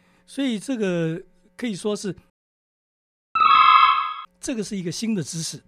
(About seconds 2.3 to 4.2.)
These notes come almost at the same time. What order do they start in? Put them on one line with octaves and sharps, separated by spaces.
E6 D#6 C#6 G#6 C6